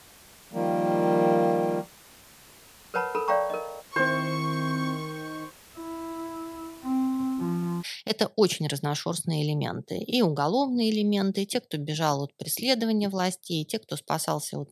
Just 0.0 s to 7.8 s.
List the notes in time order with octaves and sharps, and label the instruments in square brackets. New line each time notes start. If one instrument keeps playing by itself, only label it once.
[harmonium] D#3 F3 G3 A#3
[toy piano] A#4 B4 C#5 F#5 A5 B5
A4 A#4 B5
C#5 D5 F5 G5 A#5 C#6
A#4 D#5
[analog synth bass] D#3 [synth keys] C4 E4 [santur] C5 [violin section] C#6
[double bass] E4
C4
F3